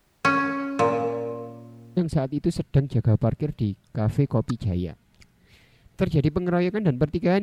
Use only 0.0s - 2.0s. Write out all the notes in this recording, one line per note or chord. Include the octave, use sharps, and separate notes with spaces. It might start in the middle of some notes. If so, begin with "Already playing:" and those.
C#4
A#2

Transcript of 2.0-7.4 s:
yang saat itu sedang jaga parkir di kafe Kopi Jaya. Terjadi pengeroyokan dan pertikaian